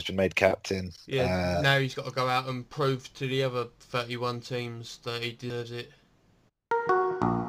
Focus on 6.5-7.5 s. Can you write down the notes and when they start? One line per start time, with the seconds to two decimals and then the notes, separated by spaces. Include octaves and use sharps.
6.71 A#4
6.89 F#4
7.22 A#1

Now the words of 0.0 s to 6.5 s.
been made captain. Yeah, Uh, now he's got to go out and prove to the other 31 teams that he deserves it.